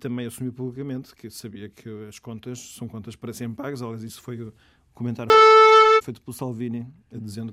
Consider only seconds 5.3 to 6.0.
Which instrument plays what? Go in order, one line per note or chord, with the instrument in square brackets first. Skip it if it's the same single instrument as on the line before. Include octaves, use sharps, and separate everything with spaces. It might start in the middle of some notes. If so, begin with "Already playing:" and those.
Already playing: [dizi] A4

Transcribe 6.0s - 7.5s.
feito pelo Salvini, dizendo